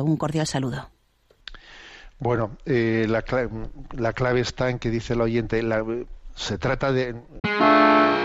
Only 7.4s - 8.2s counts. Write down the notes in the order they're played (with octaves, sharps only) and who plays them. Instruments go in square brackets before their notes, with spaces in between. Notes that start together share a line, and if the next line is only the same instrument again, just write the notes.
[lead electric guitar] G#3
[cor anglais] A3 [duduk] D4 [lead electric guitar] F4 G#4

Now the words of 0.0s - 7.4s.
Un cordial saludo. Bueno, eh, la, clave, la, clave, está en que dice el oyente, se trata de,